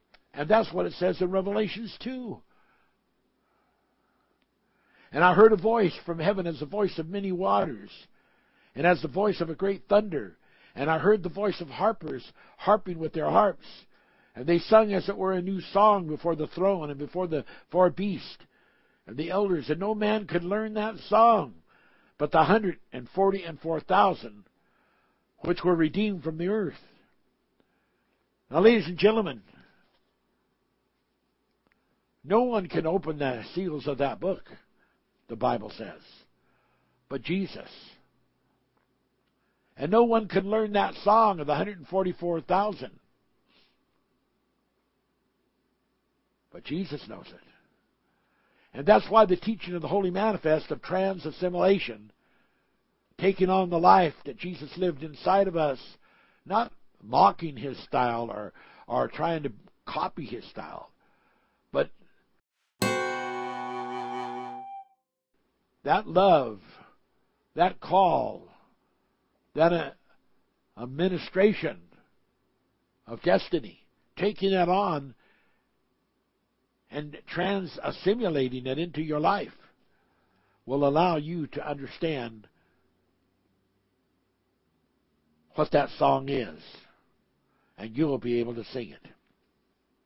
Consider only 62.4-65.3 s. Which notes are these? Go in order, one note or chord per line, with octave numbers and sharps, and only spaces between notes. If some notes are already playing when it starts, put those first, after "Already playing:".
B2 F#4 C5 G5